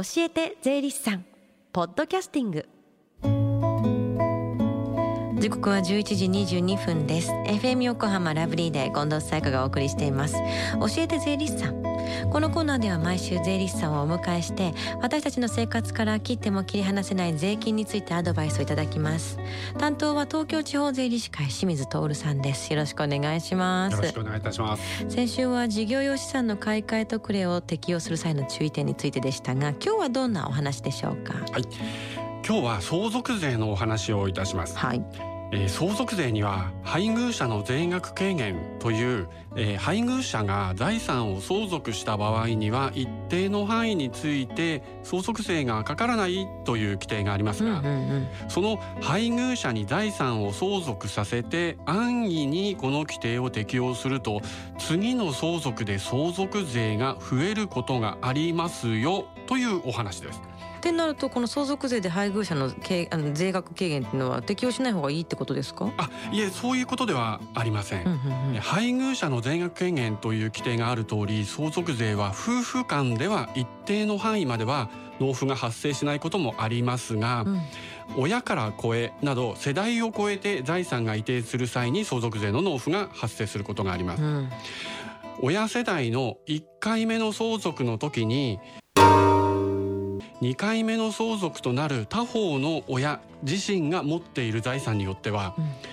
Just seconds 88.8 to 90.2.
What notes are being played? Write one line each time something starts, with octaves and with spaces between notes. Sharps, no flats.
G2 D#4 A#4